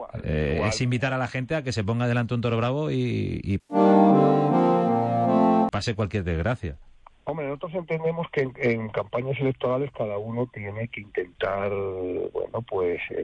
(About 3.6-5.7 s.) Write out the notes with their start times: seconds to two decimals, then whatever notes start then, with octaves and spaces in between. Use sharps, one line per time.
3.72 D#3 G3 A#3 D4
4.10 D3 C4
4.49 F3 A#3 C4
4.86 A#2 A#3
5.23 F3 A3 C4